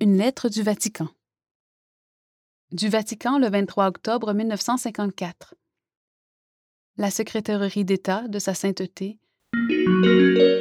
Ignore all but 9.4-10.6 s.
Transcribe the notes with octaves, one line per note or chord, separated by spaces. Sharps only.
A#3
D#4 F#4
F#3
A#3 F#4 A#4
C#4
A#4 C#5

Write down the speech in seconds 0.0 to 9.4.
une lettre du Vatican. Du Vatican le 23 octobre 1954. La secrétairerie d'État de Sa Sainteté